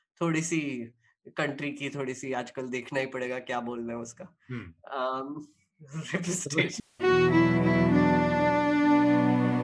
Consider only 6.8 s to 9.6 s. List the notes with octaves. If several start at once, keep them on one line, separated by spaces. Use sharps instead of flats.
E2 B2 F#3 F#4
E4
E4
D4
B2 F#3 B3